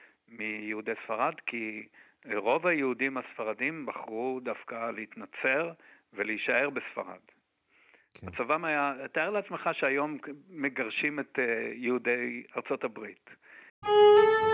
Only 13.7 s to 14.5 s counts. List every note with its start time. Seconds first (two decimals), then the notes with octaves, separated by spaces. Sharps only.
13.85 G#4
14.16 A4